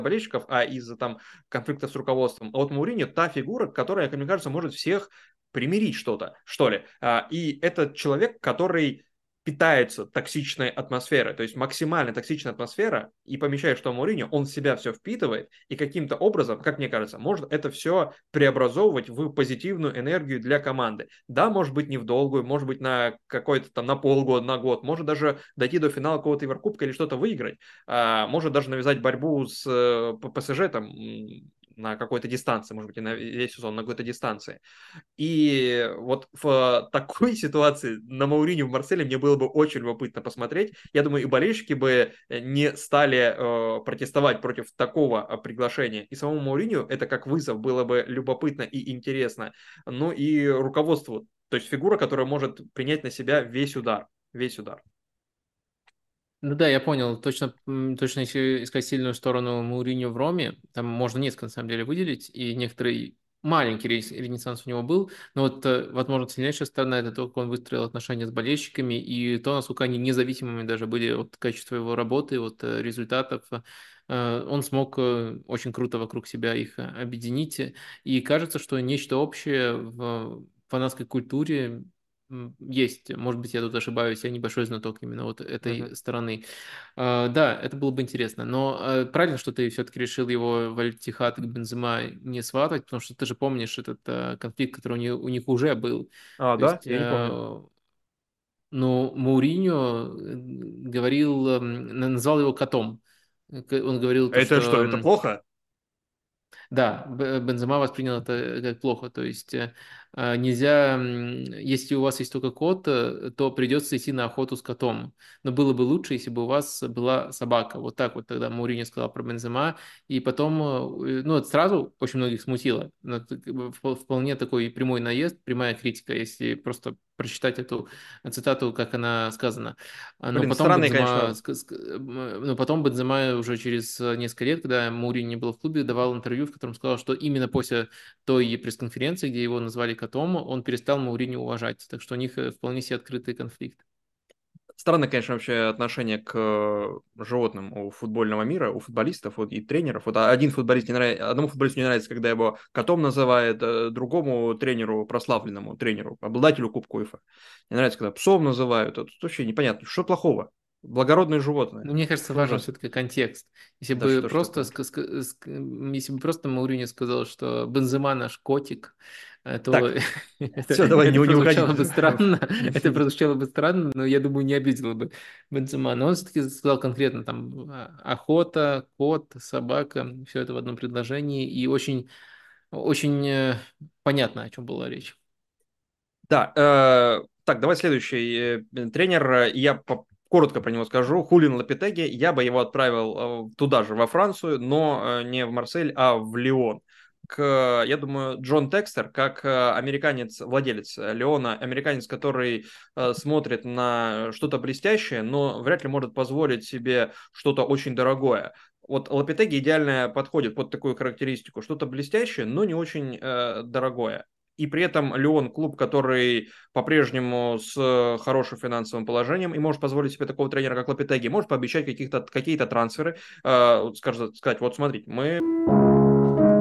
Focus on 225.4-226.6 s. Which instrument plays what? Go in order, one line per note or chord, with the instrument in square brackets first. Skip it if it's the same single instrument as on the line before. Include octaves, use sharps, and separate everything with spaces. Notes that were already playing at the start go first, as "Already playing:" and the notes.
Already playing: [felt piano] E4
C#2 C#3 G#3
D#3 G#3 D#5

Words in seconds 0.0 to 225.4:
болельщиков, а из-за там конфликтов с руководством. А вот Мауриньо та фигура, которая, как мне кажется, может всех примирить что-то, что ли. А, и это человек, который питается токсичной атмосферой, то есть максимально токсичная атмосфера, и помещая, что Мауриньо, он в себя все впитывает, и каким-то образом, как мне кажется, может это все преобразовывать в позитивную энергию для команды. Да, может быть не в долгую, может быть на какой-то там на полгода, на год, может даже дойти до финала какого-то Еврокубка или что-то выиграть, а, может даже навязать борьбу с э, ПСЖ там на какой-то дистанции, может быть, и на весь сезон на какой-то дистанции. И вот в такой ситуации на Мауриню в Марселе мне было бы очень любопытно посмотреть. Я думаю, и болельщики бы не стали э, протестовать против такого э, приглашения. И самому Мауриню это как вызов было бы любопытно и интересно. Ну и руководству, то есть фигура, которая может принять на себя весь удар. Весь удар. Ну да, я понял. Точно, точно если искать сильную сторону Мауриньо в Роме, там можно несколько на самом деле выделить, и некоторые маленький ренессанс у него был, но вот, э, возможно, сильнейшая сторона это то, как он выстроил отношения с болельщиками и то, насколько они независимыми даже были от качества его работы, от э, результатов. Э, он смог очень круто вокруг себя их объединить, и кажется, что нечто общее в фанатской культуре есть, может быть, я тут ошибаюсь, я небольшой знаток именно вот этой uh-huh. стороны. Uh, да, это было бы интересно, но uh, правильно, что ты все-таки решил его в Альтихат и Бензема не сватать, потому что ты же помнишь этот uh, конфликт, который у них, у них уже был. А, То да? Есть, я не помню. Ну, Мауриньо говорил, назвал его котом. Он говорил... Это что, что это плохо? Да, Бензема воспринял это как плохо. То есть э, нельзя, если у вас есть только кот, э, то придется идти на охоту с котом. Но было бы лучше, если бы у вас была собака. Вот так вот тогда Мауриньо сказал про Бензема, и потом, ну, это сразу очень многих смутило. Вполне такой прямой наезд, прямая критика, если просто прочитать эту цитату, как она сказана. Но Блин, потом странный, Бензема, конечно. Но потом Бензема уже через несколько лет, когда Мауриньо не был в клубе, давал интервью, в котором сказал, что именно после той пресс-конференции, где его назвали котом, он перестал Мауриньо уважать. Так что у них э, вполне себе открытый конфликт. Странно, конечно, вообще отношение к э, животным у футбольного мира, у футболистов вот, и тренеров. Вот один футболист не нравится, одному футболисту не нравится, когда его котом называет, э, другому тренеру, прославленному тренеру, обладателю Кубка УЕФА. Не нравится, когда псом называют. Это вообще непонятно, что плохого. Благородные животные. Ну, мне кажется, важен все-таки контекст. Если да бы что, просто, что если бы просто Маурини сказал, что Бензема наш котик, то так, это, все, давай, это не, прозвучало не бы странно. это прозвучало бы странно, но я думаю, не обидело бы Бензема. Но он все-таки сказал конкретно там а, охота, кот, собака, все это в одном предложении и очень, очень э, понятно, о чем была речь. Да, э, так, давай следующий э, тренер. Я по коротко про него скажу. Хулин Лапитеги, я бы его отправил э, туда же, во Францию, но не в Марсель, а в Лион. К, я думаю, Джон Текстер, как э, американец, владелец Леона, американец, который смотрит на что-то блестящее, но вряд ли может позволить себе что-то очень дорогое. Вот Лапитеги идеально подходит под такую характеристику. Что-то блестящее, но не очень э, дорогое и при этом Леон клуб, который по-прежнему с хорошим финансовым положением и может позволить себе такого тренера, как Лапитеги, может пообещать каких-то, какие-то трансферы, э, скажет, сказать, вот смотрите, мы